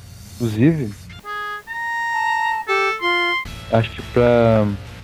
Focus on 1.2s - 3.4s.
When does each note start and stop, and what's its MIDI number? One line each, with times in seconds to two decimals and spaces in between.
1.25 1.56 68
1.68 2.62 82
2.13 2.61 81
2.68 2.89 67
2.68 2.94 69
3.01 3.30 65
3.01 3.39 84